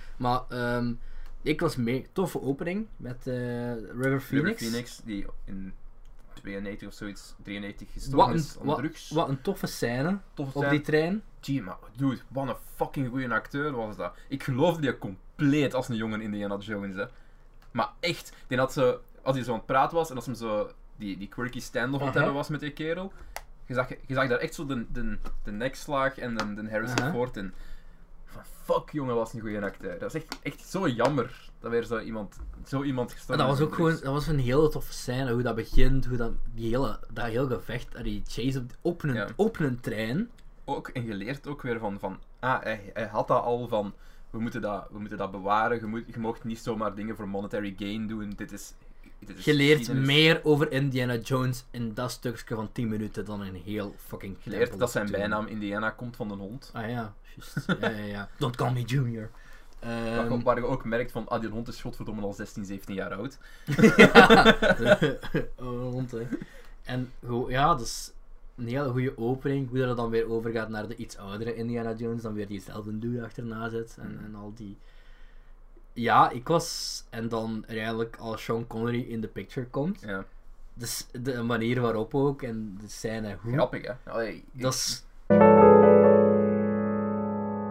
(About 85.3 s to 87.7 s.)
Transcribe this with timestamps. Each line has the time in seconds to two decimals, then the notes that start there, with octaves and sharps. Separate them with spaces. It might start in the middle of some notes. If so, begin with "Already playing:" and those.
Already playing: G#2 F3 B4 D5
85.40 A4 C#5
85.57 A4
85.61 G#4 B4
85.83 B4 D5
86.03 A4 C#5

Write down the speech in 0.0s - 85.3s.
Maar ehm, ik was mee. Toffe opening met eh, River Phoenix. River Phoenix, die in 92 of zoiets, 93 Wat gestorven een, is aan wat, drugs. wat een toffe scène op die trein. Gee, maar dude, wat een fucking goede acteur was dat. Ik geloofde die compleet als een jongen Indiana Jones, hè. Maar echt, die had zo, als hij zo aan het praten was en als hem zo die, die quirky stand-off aan het hebben was met die kerel, je zag, je zag daar echt zo de, de, de nekslaag en de, de Harrison Aha. Ford in. Van fuck jongen, was een goede acteur. Dat is echt, echt zo jammer dat weer zo iemand, zo iemand En gestorven dat was ook gewoon, dat was een hele toffe scène, hoe dat begint, hoe dat, die hele, dat hele gevecht, die chase op, op, een, Ja. op een trein. ook, en je leert ook weer van, van ah, hij, hij had dat al van, we moeten dat, we moeten dat bewaren, je, moet, je mocht niet zomaar dingen voor monetary gain doen, dit is... Je leert meer over Indiana Jones in dat stukje van 10 minuten dan in heel fucking Je leert dat zijn bijnaam Indiana komt van een hond. Ah ja, juist. ja, ja, ja. Don't call me Junior. Waar Ehm, je- waar je ook merkt van, ah, die hond is godverdomme al 16, 17 jaar oud. ja. oh, hond, hè. En ja, dat is een hele goede opening. Hoe dat er dan weer overgaat naar de iets oudere Indiana Jones. Dan weer diezelfde dude achterna zit. En, Mm. en al die... Ja, ik was... En dan uiteindelijk als Sean Connery in de picture komt. Ja, Dus de manier waarop ook. En de scène hoe. grappig hè. Allee, ik, Dat is...